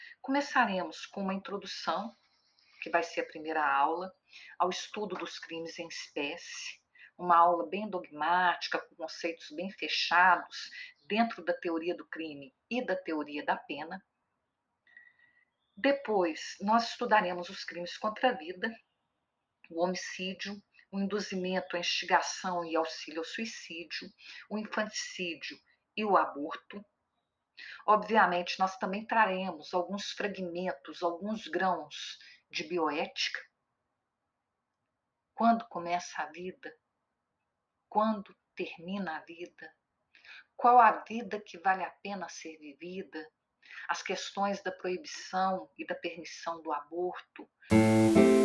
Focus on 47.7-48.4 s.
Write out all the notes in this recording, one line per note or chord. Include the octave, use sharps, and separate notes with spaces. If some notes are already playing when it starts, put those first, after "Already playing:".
A2
A3 C4 G4